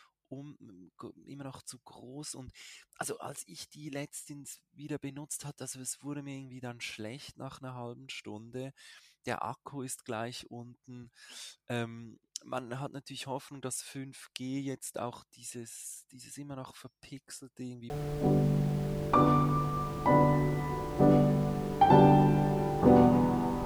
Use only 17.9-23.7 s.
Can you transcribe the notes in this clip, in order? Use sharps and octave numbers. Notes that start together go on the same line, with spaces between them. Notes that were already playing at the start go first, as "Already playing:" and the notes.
Already playing: D3
D3 G3 B3 D4
D3 B3 D4 D6
D3 B3 D4 B5
D3 G3 B3 D4
G5
D3 G3 B3 D4 A5
E2 B2 G3 B3 D4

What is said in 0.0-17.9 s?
um, immer noch zu groß und also als ich die letztens wieder benutzt hatte, also es wurde mir irgendwie dann schlecht nach einer halben Stunde. Der Akku ist gleich unten. Ähm, man hat natürlich Hoffnung, dass 5G jetzt auch dieses, dieses immer noch verpixelte irgendwie